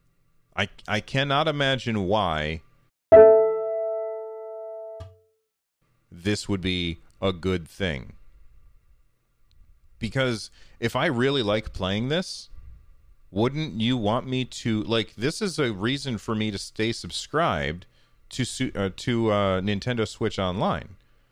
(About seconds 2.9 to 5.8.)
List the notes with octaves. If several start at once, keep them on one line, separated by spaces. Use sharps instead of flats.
A4 E5